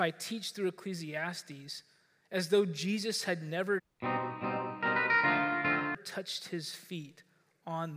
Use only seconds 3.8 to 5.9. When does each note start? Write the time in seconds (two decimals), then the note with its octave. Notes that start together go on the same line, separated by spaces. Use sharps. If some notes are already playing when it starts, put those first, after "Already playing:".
4.02 B2 G3 C4 D#4
4.42 B2 G3 C4 D#4
4.83 B2 G3 C4 D#4 A#4
4.96 B4
5.10 A#4
5.23 D3 F3 A3 C4 D#4 F4
5.64 D3 F3 A3 C4 D#4 F4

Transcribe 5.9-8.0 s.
touched his feet on